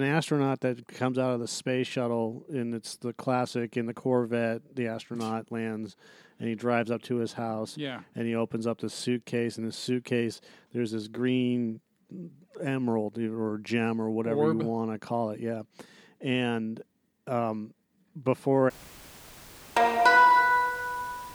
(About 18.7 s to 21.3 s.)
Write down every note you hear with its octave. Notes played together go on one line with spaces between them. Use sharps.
A#3
B4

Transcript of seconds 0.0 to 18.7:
astronaut that comes out of the space shuttle, and it's the classic in the Corvette. The astronaut lands, and he drives up to his house, Yeah. and he opens up the suitcase. In the suitcase, there's this green emerald or gem or whatever Orb. you want to call it. Yeah, and um, before